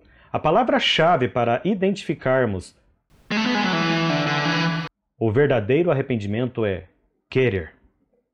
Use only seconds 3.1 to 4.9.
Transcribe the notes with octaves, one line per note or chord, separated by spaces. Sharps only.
G#3
A3
B3
G#3
F#3
E3
D3
D3
E3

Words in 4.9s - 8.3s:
o verdadeiro arrependimento é querer.